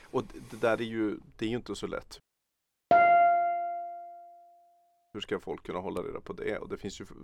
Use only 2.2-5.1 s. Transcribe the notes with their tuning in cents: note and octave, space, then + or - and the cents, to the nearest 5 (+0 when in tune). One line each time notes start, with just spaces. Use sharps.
F5 -10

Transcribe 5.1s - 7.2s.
Hur ska folk kunna hålla reda på det? Och det finns ju